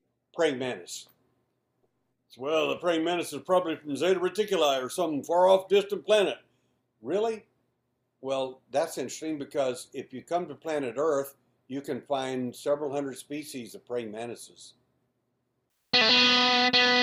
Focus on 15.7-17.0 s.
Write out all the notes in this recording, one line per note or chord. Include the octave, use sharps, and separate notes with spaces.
B3
A3
B3
B3